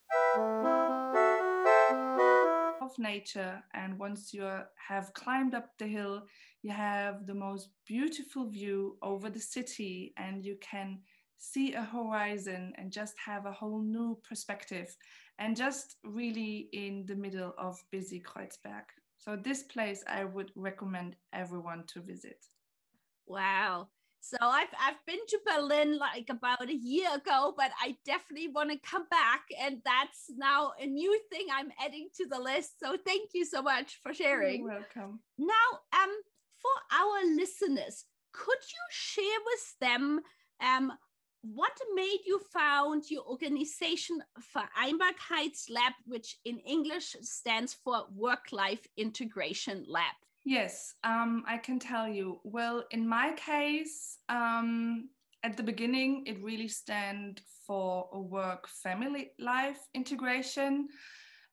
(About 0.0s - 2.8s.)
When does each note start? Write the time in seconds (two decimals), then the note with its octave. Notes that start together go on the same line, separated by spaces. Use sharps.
0.10 B4 E5 G5
0.36 A3
0.62 C4 E4
0.88 C4
1.13 F#4 A4 E5
1.39 F#4
1.64 A4 C5 E5 G5
1.91 C4
2.17 F#4 B4 D#5
2.43 E4